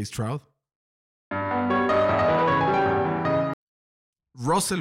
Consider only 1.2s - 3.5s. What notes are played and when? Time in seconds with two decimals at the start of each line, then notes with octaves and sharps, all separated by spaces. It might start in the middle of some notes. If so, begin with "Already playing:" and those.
1.31 G2
1.51 B3
1.70 G3 C#5
1.89 G2 D#5
2.08 E2 E5
2.19 D#5
2.28 E3 B4
2.39 B4
2.47 C#3 C#5
2.61 G#5
2.68 G3
2.74 G5
2.86 E2
3.05 E3
3.25 C#3 D#5